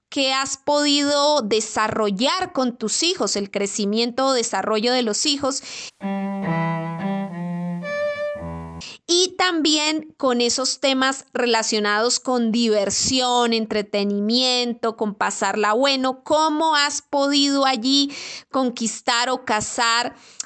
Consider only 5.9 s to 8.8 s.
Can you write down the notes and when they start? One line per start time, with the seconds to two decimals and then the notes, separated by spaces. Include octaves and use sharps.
6.01 G3
6.42 E3
6.98 G3
7.31 F3
7.85 D5
8.36 E2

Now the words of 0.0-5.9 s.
que has podido desarrollar con tus hijos, el crecimiento o desarrollo de los hijos